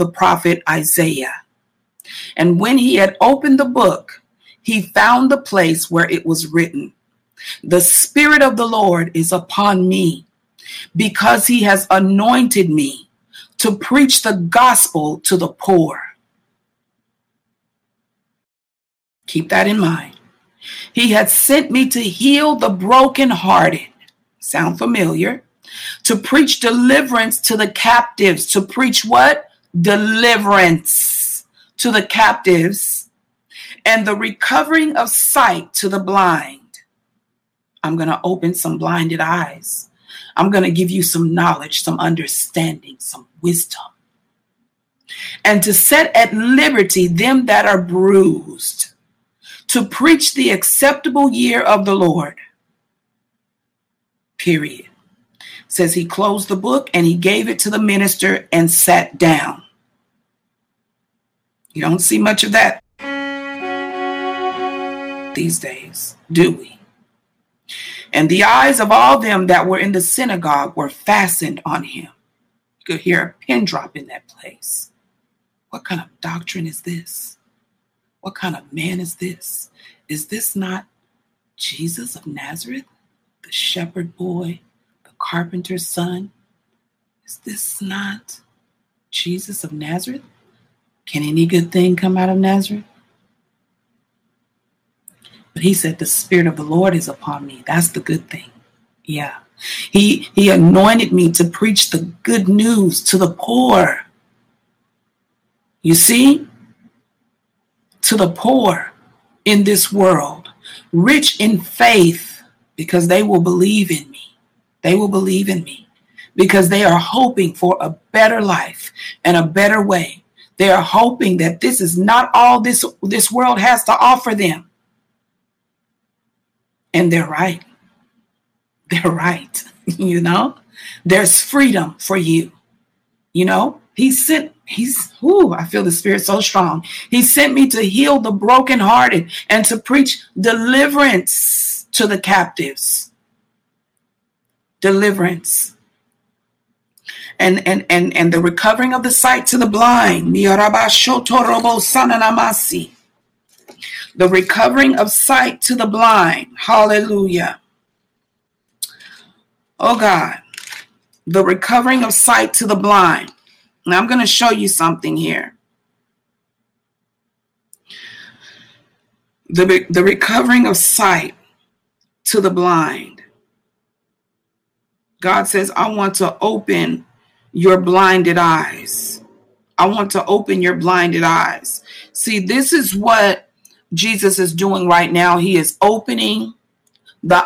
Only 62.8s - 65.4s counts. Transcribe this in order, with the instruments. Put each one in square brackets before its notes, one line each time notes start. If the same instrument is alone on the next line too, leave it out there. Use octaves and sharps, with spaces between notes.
[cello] C#4
[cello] C#4 [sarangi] F#4
[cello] C#4 [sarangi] F#4
[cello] C#4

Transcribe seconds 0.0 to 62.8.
the prophet Isaiah. And when he had opened the book, he found the place where it was written, The Spirit of the Lord is upon me, because he has anointed me to preach the gospel to the poor. Keep that in mind. He had sent me to heal the brokenhearted. Sound familiar? To preach deliverance to the captives. To preach what? Deliverance to the captives and the recovering of sight to the blind. I'm going to open some blinded eyes. I'm going to give you some knowledge, some understanding, some wisdom. And to set at liberty them that are bruised to preach the acceptable year of the Lord. Period. Says he closed the book and he gave it to the minister and sat down. You don't see much of that